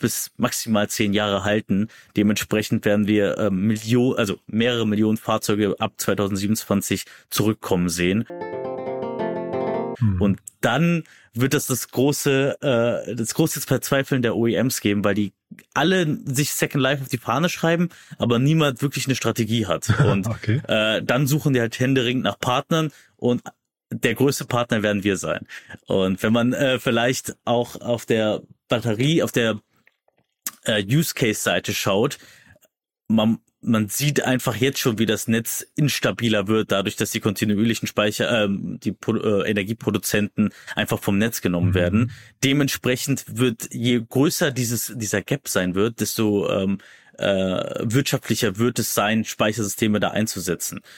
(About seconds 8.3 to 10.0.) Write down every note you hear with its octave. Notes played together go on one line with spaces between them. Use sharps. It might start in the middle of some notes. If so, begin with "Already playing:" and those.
Already playing: F3 D4
A4
C3
C4
C4
C3 A#3
A#3
F3 A3
A3
C3 C4
A#3
A3
A#3